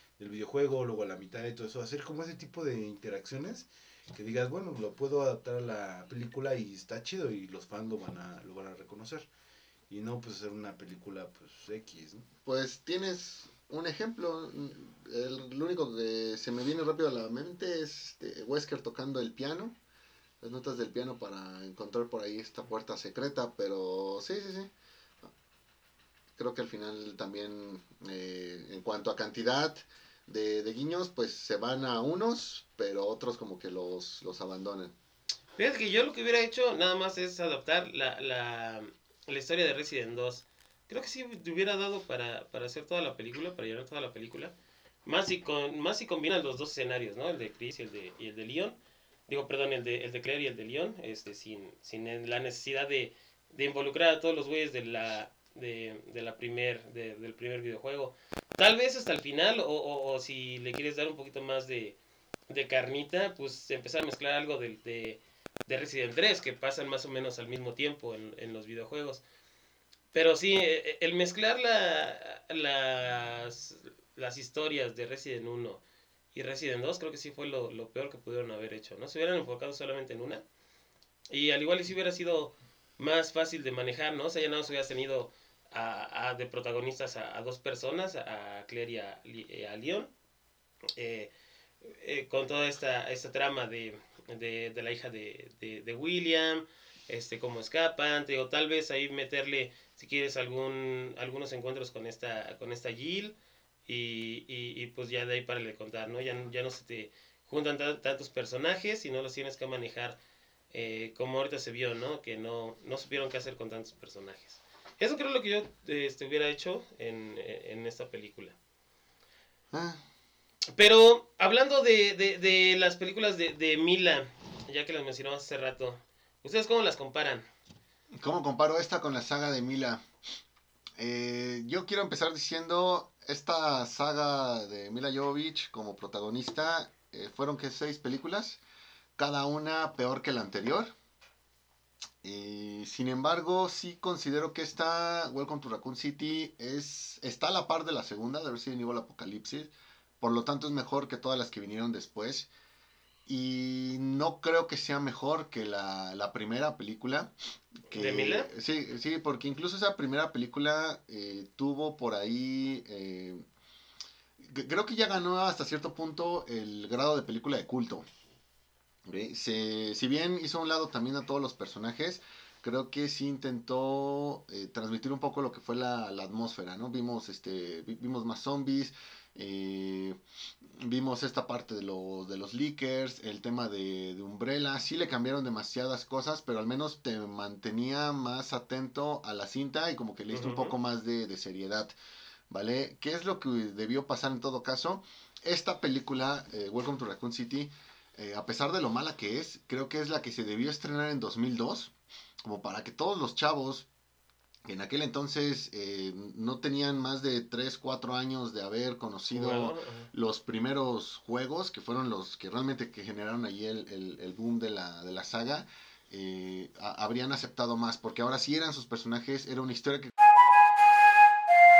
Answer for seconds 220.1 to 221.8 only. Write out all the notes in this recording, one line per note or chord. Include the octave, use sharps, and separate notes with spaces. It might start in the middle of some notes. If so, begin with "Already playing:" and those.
G#5
B5
G#5
G#5
F5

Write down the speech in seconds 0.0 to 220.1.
del videojuego, luego a la mitad y todo eso, hacer como ese tipo de interacciones que digas, bueno, lo puedo adaptar a la película y está chido y los fans lo van a, lo van a reconocer. Y no pues hacer una película pues X, ¿no? Pues tienes un ejemplo, el, lo único que se me viene rápido a la mente es este, Wesker tocando el piano, las notas del piano para encontrar por ahí esta puerta secreta, pero sí, sí, sí. Creo que al final también, eh, en cuanto a cantidad de, de, guiños, pues se van a unos, pero otros como que los, los abandonan. Fíjate que yo lo que hubiera hecho nada más es adaptar la, la, la historia de Resident 2 creo que sí te hubiera dado para, para hacer toda la película, para llenar toda la película. Más si, con, más si combinan los dos escenarios, ¿no? El de Chris y el de, y el de Leon. Digo, perdón, el de, el de Claire y el de Leon. Este, sin, sin la necesidad de, de involucrar a todos los güeyes de la, de, de la primer, de, del primer videojuego. Tal vez hasta el final, o, o, si le quieres dar un poquito más de, de carnita, pues empezar a mezclar algo de, de, de Resident 3, que pasan más o menos al mismo tiempo en, en los videojuegos. Pero sí, el mezclar la, las, las historias de Resident 1 y Resident 2 creo que sí fue lo, lo, peor que pudieron haber hecho, ¿no? Se hubieran enfocado solamente en una. Y al igual y si hubiera sido más fácil de manejar, ¿no? O sea, ya no hubieras tenido a, a, de protagonistas a, dos personas, a Claire y a, a Leon. Eh, eh, con toda esta, esta trama de, de, de la hija de, de, de William, este cómo escapan, o tal vez ahí meterle si quieres algún algunos encuentros con esta con esta Jill y, y, y pues ya de ahí para le contar, ¿no? Ya, ya no se te juntan tantos personajes y no los tienes que manejar eh, como ahorita se vio, ¿no? Que no, no supieron qué hacer con tantos personajes. Eso creo lo que yo este, hubiera hecho en, en esta película. Ah. Pero hablando de, de, las películas de, de, Mila, ya que las mencionamos hace rato, ¿ustedes cómo las comparan? ¿Cómo comparo esta con la saga de Mila? Eh, yo quiero empezar diciendo, esta saga de Mila Jovovich como protagonista, eh, fueron que seis películas, cada una peor que la anterior. Y, sin embargo, sí considero que esta Welcome to Raccoon City es, está a la par de la segunda, de Resident Evil Apocalipsis. Por lo tanto, es mejor que todas las que vinieron después. Y no creo que sea mejor que la, la primera película. Que, ¿De Mila? Sí, sí, porque incluso esa primera película eh, tuvo por ahí... Eh, creo que ya ganó hasta cierto punto el grado de película de culto. ¿sí? Se, si bien hizo a un lado también a todos los personajes, creo que sí intentó eh, transmitir un poco lo que fue la, la atmósfera, ¿no? Vimos, este, vimos más zombies, eh, vimos esta parte de, lo, de los leakers, el tema de, de, Umbrella. Sí le cambiaron demasiadas cosas, pero al menos te mantenía más atento a la cinta y como que le diste uh -huh. un poco más de, de, seriedad. ¿Vale? ¿Qué es lo que debió pasar en todo caso? Esta película, eh, Welcome to Raccoon City, eh, a pesar de lo mala que es, creo que es la que se debió estrenar en 2002, como para que todos los chavos en aquel entonces eh, no tenían más de 3, 4 años de haber conocido bueno, los primeros juegos, que fueron los que realmente que generaron allí el, el, el boom de la, de la saga. Eh, a, habrían aceptado más, porque ahora sí eran sus personajes, era una historia que